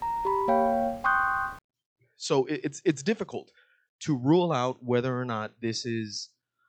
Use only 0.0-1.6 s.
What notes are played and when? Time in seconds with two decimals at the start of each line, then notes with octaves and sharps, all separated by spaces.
0.02 A#5
0.25 G4 B5
0.48 A#3 C#5 F5 G5
1.04 G5 C6 C#6 D#6 F#6 G6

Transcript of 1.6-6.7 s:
So it, it's it's difficult to rule out whether or not this is